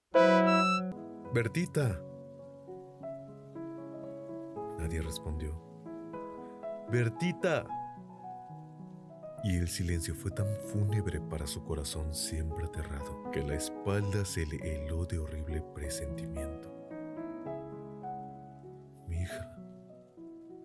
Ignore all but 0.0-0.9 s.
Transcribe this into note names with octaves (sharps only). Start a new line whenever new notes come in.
F#3 E4 B4 C5
E6